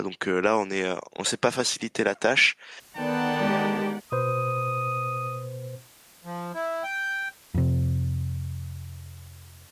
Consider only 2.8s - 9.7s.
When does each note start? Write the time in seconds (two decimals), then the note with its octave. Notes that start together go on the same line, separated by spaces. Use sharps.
2.97 D3 D#3 B3 A#4 D5 F#5 G5 A5
3.40 G#3 G4
4.12 B2 B4 C5 D#6
6.25 F3
6.55 E4
6.83 G5
7.54 F2 C3